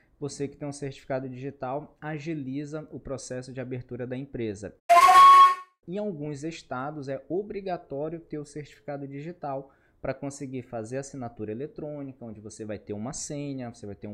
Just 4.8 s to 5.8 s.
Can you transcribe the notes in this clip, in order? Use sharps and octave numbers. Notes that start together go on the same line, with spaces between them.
F5
C6
C#6
F#5
C#6